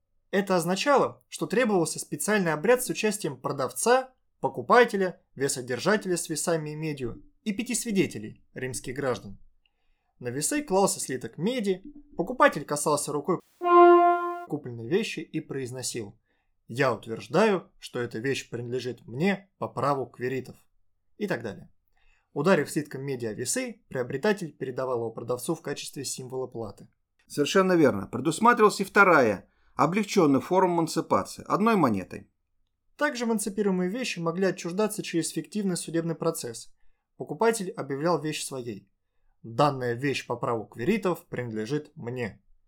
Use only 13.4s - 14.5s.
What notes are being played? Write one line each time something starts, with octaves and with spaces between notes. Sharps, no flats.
F4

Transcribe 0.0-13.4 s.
Это означало, что требовался специальный обряд с участием продавца, покупателя, весодержателя с весами и медью и пяти свидетелей, римских граждан. На весы клался слиток меди, покупатель касался рукой